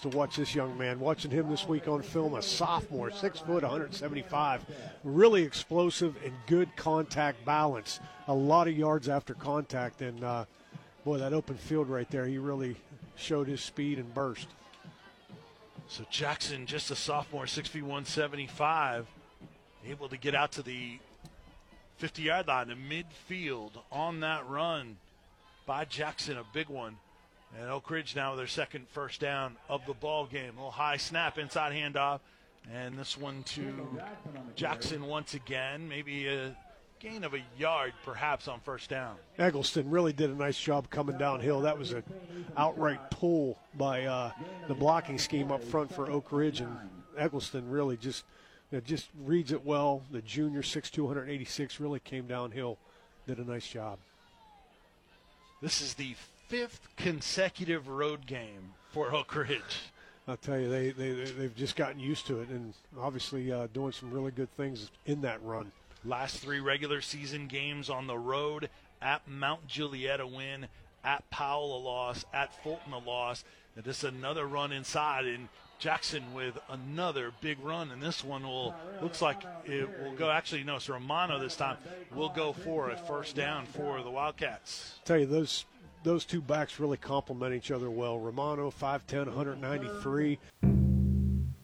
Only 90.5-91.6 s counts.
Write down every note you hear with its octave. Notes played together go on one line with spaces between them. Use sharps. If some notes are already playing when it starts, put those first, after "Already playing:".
D#2 C3 G3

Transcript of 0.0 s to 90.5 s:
to watch this young man. Watching him this week on film, a sophomore, six foot, 175, really explosive and good contact balance. A lot of yards after contact, and uh, boy, that open field right there, he really showed his speed and burst. So Jackson, just a sophomore, six feet 175, able to get out to the 50 yard line to midfield on that run by Jackson, a big one. And Oak Ridge now with their second first down of the ball game. A little high snap, inside handoff. And this one to Jackson once again. Maybe a gain of a yard perhaps on first down. Eggleston really did a nice job coming downhill. That was an outright pull by uh, the blocking scheme up front for Oak Ridge. And Eggleston really just– it just reads it well. The junior 6'286 really came downhill, did a nice job. This is the fifth consecutive road game for Oak Ridge. I'll tell you, they, they, they've just gotten used to it and obviously uh, doing some really good things in that run. Last three regular season games on the road at Mount Juliet a win, at Powell a loss, at Fulton a loss. And just another run inside, and Jackson with another big run, and this one will oh, looks like it will go. Actually, no, it's Romano this time will go for a first down for the Wildcats. tell you those those two backs really complement each other well. Romano 5'10", 193,